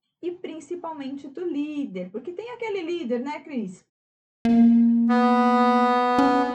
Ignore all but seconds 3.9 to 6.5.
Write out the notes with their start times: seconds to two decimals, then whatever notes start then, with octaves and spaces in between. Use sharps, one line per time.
4.45 A#3
5.09 B3
6.19 C#4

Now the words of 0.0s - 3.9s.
e principalmente do líder, porque tem aquele líder, né, Cris?